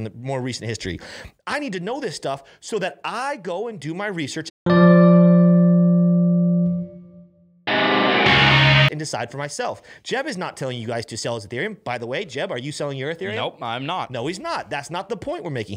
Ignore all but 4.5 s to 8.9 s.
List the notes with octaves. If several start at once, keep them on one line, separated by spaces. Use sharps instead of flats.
F3 D5
G#2 C3
F#2 A#2
C#2 C#4 F#4
D#4